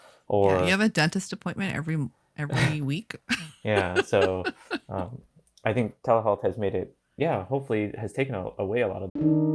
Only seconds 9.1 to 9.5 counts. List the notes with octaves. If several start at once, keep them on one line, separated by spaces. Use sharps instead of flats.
D#3 D4 D#4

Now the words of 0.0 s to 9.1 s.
Or, yeah, you have a dentist appointment every every week. yeah so um, i think telehealth has made it yeah hopefully has taken a, away a lot of